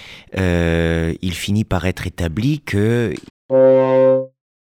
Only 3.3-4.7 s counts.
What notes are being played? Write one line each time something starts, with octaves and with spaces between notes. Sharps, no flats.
C3 C5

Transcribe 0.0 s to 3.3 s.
euh, il finit par être établi que